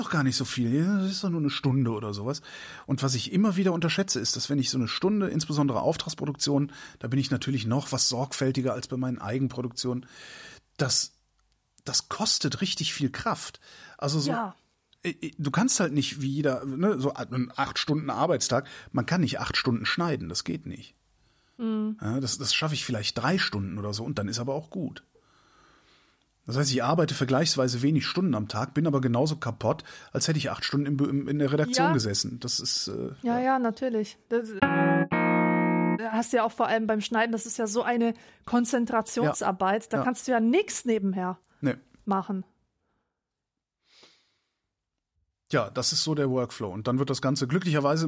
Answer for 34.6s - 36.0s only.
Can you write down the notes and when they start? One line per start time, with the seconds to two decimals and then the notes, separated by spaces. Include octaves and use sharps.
34.62 E3 F#3 C#4
35.12 F3 A#3 D#4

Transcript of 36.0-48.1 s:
hast du ja auch vor allem beim Schneiden, das ist ja so eine Konzentrationsarbeit, da Ja. kannst du ja nichts nebenher ne. machen. Ja, das ist so der Workflow. Und dann wird das Ganze, glücklicherweise